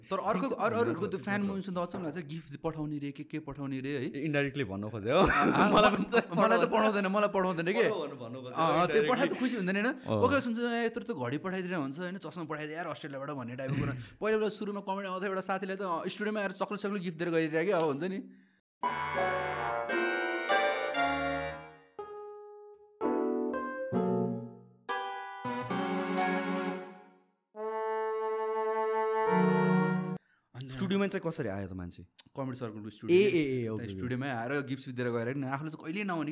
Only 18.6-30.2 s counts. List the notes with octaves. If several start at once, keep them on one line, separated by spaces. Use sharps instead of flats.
E2 D3 B5 C#6
G2 F#4 C#5 F#5
A#2
E2 C4 F4 A#4 C5 F#5
A1 C5 D5 E5 G5
D#2 C#4 A#4 F5
G#4
B3 D4 E4 F#4 A4
C5
B2 F#3 A#3 G#4 A4
G4 B4 G#5
B2 B3
F#3 G#3 C#4 G4
F#4 A#4 G#5
A3
D#3 F#3 A#4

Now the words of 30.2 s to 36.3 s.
स्टुडियोमा चाहिँ कसरी आयो त मान्छे? कमेडी सर्कलको स्टुडियो ए, ए, स्टुडियोमै आएर गिफ्ट दिएर गएर नि आफूले चाहिँ कहिले नहुने